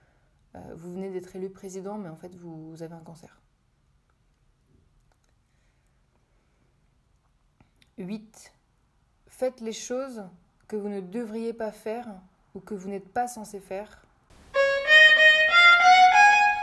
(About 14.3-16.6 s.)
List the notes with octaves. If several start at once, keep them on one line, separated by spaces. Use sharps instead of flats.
C#5
D#5
D#5
F5
F#5
G#5